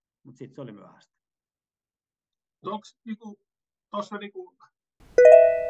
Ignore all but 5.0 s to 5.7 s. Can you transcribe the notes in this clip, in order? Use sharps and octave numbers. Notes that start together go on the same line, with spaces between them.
B4
D#5
E5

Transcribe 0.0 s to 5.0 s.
mutta sitten se oli myöhäistä. Onko niinku, tuossa niinku,